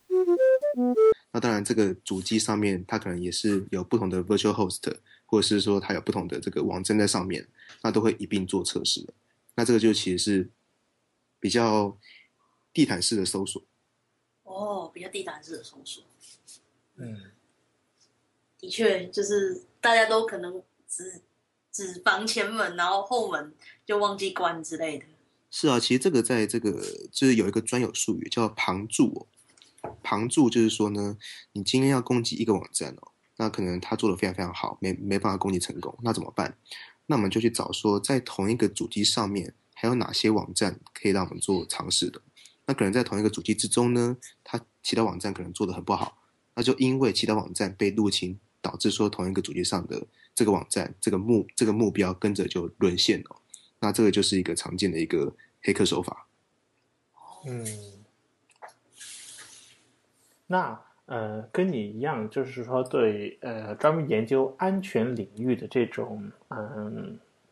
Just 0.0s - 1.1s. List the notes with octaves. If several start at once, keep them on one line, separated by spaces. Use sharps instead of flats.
F#4
F4
C5
D5
B3
A4